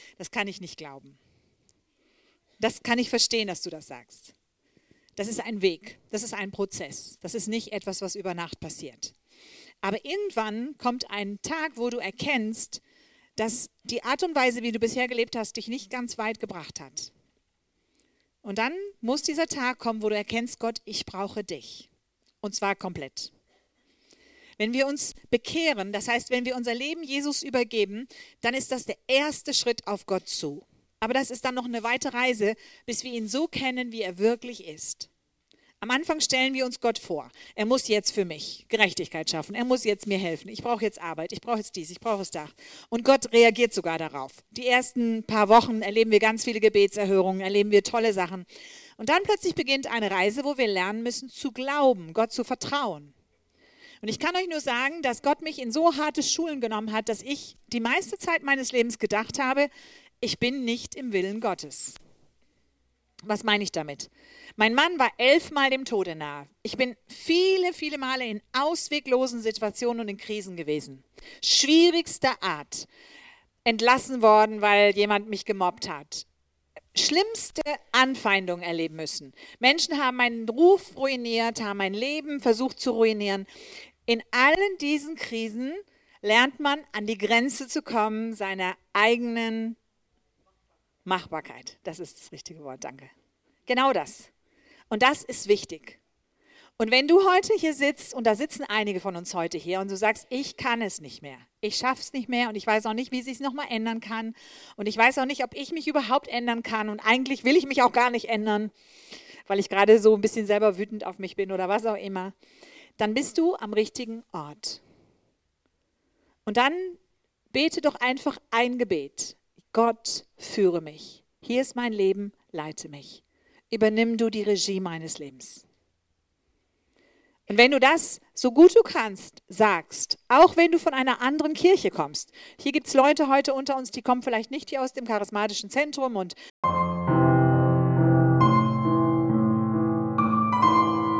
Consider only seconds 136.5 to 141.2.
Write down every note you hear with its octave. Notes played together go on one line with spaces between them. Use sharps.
F2 C6
C3 E3
F2
C3 E3
A2 C6
E3
A2
E3
A2 D6
B5
E3 C6